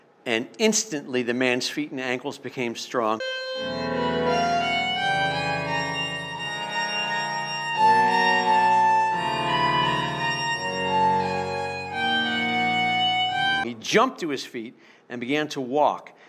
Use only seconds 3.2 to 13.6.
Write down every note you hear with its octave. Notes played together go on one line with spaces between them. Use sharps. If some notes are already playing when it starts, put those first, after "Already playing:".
Already playing: C5
E2 B2 F#3 A3 C#4
B4
F5
F#5
F2 C#3 E3 G3 G5
G#5
A#5
D3 F3 G#3 A#5
A#5
A#5
B2 F#3 A#3 A5
A#5
A5
D#2 C#3 F3 A3 A#5
B5
A#5
A#5
F#2 C#3 F#3 A#3
A5
G#5
A#2 F3 A#3 D#4 G5
F#5
D#2 D3 G5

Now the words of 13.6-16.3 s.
He jumped to his feet and began to walk.